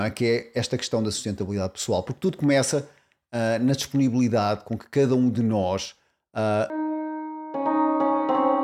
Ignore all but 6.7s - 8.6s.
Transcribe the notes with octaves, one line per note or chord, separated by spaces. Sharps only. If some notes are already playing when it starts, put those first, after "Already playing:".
Already playing: D#4
C#4
D#4
C#4
C4
C#4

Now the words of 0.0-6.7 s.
é? Que é esta questão da sustentabilidade pessoal, porque tudo começa uh, na disponibilidade com que cada um de nós uh,